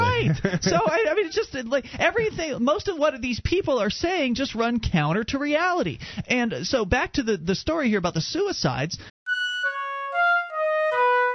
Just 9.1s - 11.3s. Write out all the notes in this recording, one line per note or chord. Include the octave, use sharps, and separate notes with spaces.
F#6
C#5
F5
D#5
B4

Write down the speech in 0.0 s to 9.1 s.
right. So I, I mean, it's just like everything. Most of what these people are saying just run counter to reality. And so back to the the story here about the suicides.